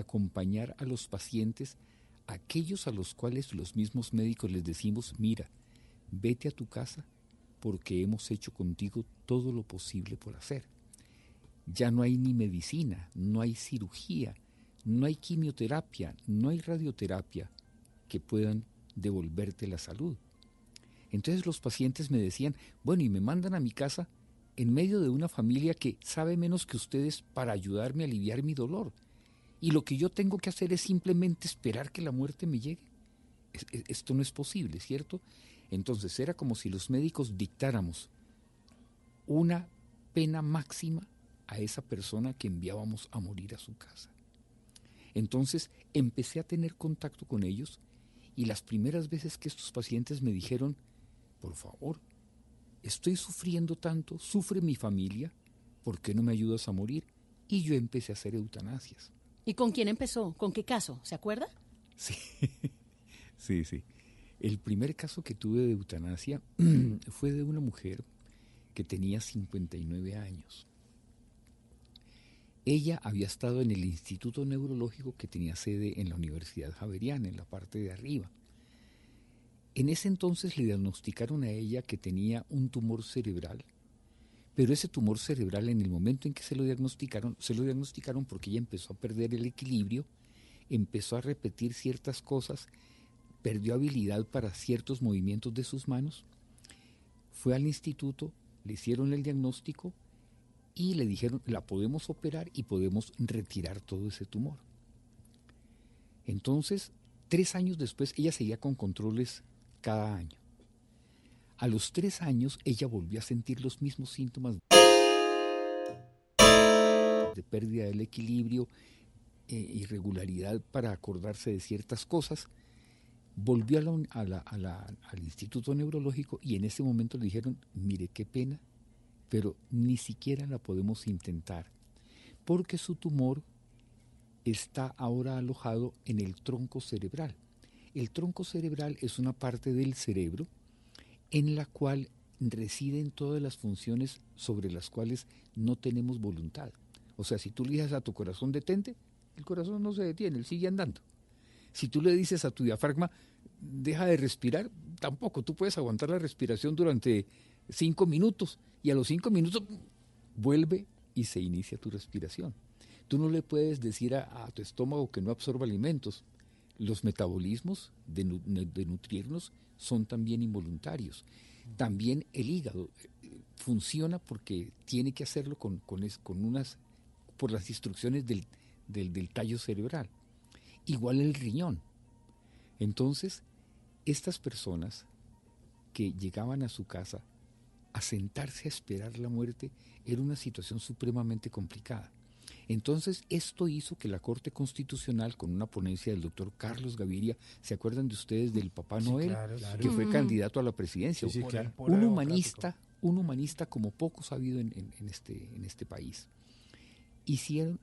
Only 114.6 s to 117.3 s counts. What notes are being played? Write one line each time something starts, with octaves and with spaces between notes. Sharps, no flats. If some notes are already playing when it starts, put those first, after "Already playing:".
D#4 F4 G#4 C5 C6
A3 D#4 E4 C5 D5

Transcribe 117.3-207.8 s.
de pérdida del equilibrio, eh, irregularidad para acordarse de ciertas cosas. Volvió a la- a al Instituto Neurológico y en ese momento le dijeron, mire qué pena, pero ni siquiera la podemos intentar, porque su tumor está ahora alojado en el tronco cerebral. El tronco cerebral es una parte del cerebro en la cual residen todas las funciones sobre las cuales no tenemos voluntad. O sea, si tú le dices a tu corazón detente, el corazón no se detiene, él sigue andando. Si tú le dices a tu diafragma deja de respirar, tampoco. Tú puedes aguantar la respiración durante cinco minutos y a los cinco minutos vuelve y se inicia tu respiración. Tú no le puedes decir a, tu estómago que no absorba alimentos. Los metabolismos de nutrirnos son también involuntarios. También el hígado eh, funciona porque tiene que hacerlo con, con, con unas, por las instrucciones del, del, del tallo cerebral. Igual el riñón. Entonces, estas personas que llegaban a su casa a sentarse a esperar la muerte era una situación supremamente complicada. Entonces, esto hizo que la Corte Constitucional, con una ponencia del doctor Carlos Gaviria, ¿se acuerdan de ustedes del Papá Sí, Noel? claro, claro. Que fue candidato a la presidencia. Sí, sí, claro. Un humanista, un humanista como pocos ha habido en, en- en este, en este país. Hicieron,